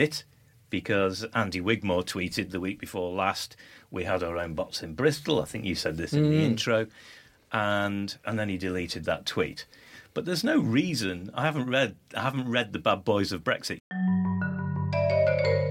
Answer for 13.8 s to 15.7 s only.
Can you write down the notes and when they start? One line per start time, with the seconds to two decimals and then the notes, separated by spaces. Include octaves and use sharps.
13.91 F#3
14.08 G2
14.25 G2
14.42 D3
14.59 G2
14.76 G2
14.93 G2 D5 E5
15.10 G2 C#5 D#5
15.27 D3 C5 D5
15.39 C#5
15.44 G2 A#4 C5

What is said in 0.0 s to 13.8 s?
it because Andy Wigmore tweeted the week before last we had our own bots in Bristol. I think you said this in the mm. intro, and and then he deleted that tweet. But there's no reason. I haven't read. I haven't read the Bad Boys of Brexit